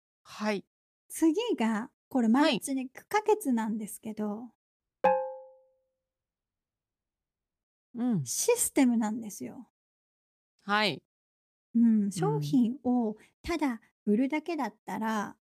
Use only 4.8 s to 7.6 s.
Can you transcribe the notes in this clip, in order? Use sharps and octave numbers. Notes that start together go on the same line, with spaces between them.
C5 G#5 A5